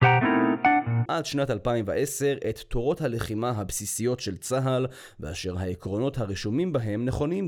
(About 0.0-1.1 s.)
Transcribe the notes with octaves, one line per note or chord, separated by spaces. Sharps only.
B2 G4 C5 F#5 G5 A#5
A3 B3 C4 D#4 E4 A#4
D4 F#5
A#2